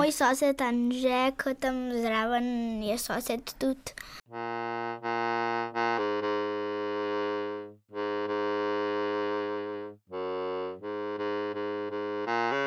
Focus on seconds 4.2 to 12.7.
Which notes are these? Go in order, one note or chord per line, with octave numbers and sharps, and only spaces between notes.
A#2
A#2
A#2
G#2
G#2
G#2
G#2
F#2
G#2
G#2
G#2
G#2
A#2
C#3